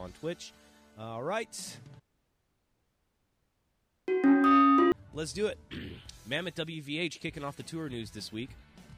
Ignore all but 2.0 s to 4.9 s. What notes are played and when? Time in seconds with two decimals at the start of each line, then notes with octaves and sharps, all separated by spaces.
4.08 F#4
4.24 C#4
4.44 D#6
4.78 F4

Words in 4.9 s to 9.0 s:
let's do it. Mammoth WVH kicking off the tour news this week.